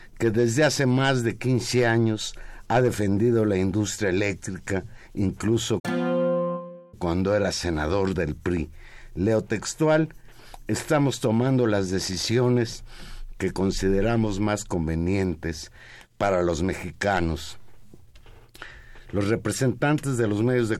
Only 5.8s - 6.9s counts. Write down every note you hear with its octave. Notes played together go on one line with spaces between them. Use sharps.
F3 B3